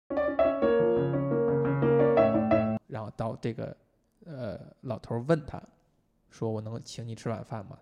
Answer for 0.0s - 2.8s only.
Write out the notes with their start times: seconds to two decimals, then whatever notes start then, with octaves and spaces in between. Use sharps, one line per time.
0.10 C#4
0.17 D5
0.27 C#4
0.39 C#5 E5
0.44 C#4
0.62 A#3 C#5
0.79 F3
0.96 C#3
1.13 C#4
1.31 A#3
1.48 C#3
1.65 C#3
1.82 A#3
1.99 C#4 D5
2.17 A2 C#5 E5
2.34 A2 D5
2.51 A2 C#5 E5